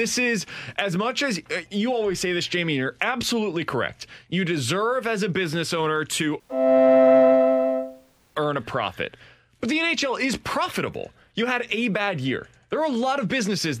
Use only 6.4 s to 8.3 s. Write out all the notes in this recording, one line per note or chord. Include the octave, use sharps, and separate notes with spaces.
C4 E5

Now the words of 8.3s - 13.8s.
earn a profit. But the NHL is profitable. You had a bad year. There are a lot of businesses